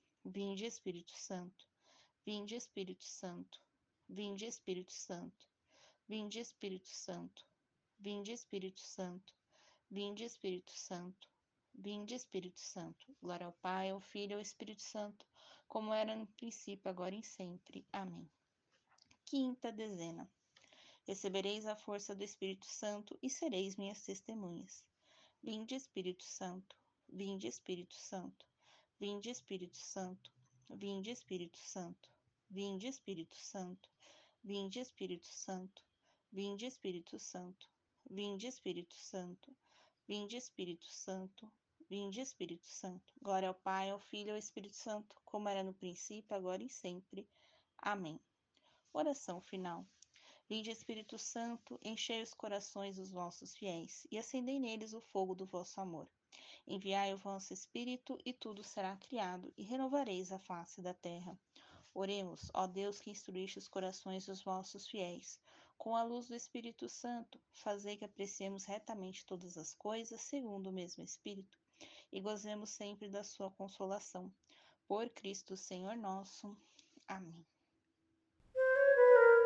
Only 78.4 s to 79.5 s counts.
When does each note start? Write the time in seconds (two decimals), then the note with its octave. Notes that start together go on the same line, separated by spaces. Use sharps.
78.56 C5
78.76 C#5
78.96 B4
79.16 A#4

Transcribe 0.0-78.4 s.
Vinde, Espírito Santo. Vinde, Espírito Santo. Vinde, Espírito Santo. Vinde, Espírito Santo. Vinde, Espírito Santo. Vinde, Espírito Santo. Vinde, Espírito Santo. Glória ao Pai, ao Filho e ao Espírito Santo, como era no princípio, agora e sempre. Amém. Quinta dezena. Recebereis a força do Espírito Santo e sereis minhas testemunhas. Vinde, Espírito Santo. Vinde, Espírito Santo. Vinde, Espírito Santo. Vinde, Espírito Santo. Vinde, Espírito Santo. Vinde, Espírito Santo. Vinde, Espírito Santo. Vinde, Espírito Santo. Vinde, Espírito Santo. Vinde, Espírito Santo. Glória ao Pai, ao Filho e ao Espírito Santo, como era no princípio, agora e sempre. Amém. Oração final. Vinde, Espírito Santo, enchei os corações dos vossos fiéis e acendei neles o fogo do vosso amor. Enviai o vosso Espírito e tudo será criado e renovareis a face da terra. Oremos, ó Deus que instruíste os corações dos vossos fiéis. Com a luz do Espírito Santo, fazei que apreciemos retamente todas as coisas segundo o mesmo Espírito e gozemos sempre da sua consolação. Por Cristo Senhor nosso. Amém.